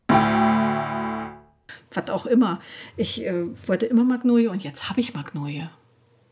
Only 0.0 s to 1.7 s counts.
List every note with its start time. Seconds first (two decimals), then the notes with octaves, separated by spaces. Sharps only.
0.09 D2 A2 G5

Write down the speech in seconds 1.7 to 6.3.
was auch immer. Ich äh, wollte immer Magnolie und jetzt habe ich Magnolie.